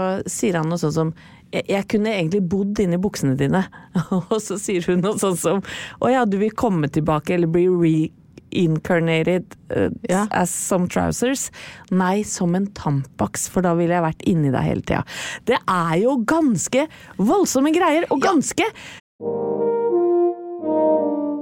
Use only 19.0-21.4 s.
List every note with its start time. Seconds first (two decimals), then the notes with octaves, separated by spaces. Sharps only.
19.19 G#2 D#3 G3 A#3 A#4
19.55 A#4
19.90 F4
20.60 G#2 G3 A#3 D#4
20.96 D4